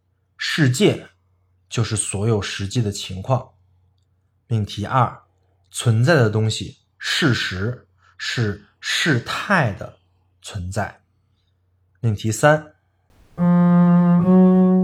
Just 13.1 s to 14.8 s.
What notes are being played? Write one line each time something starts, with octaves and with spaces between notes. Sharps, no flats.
F3
F#3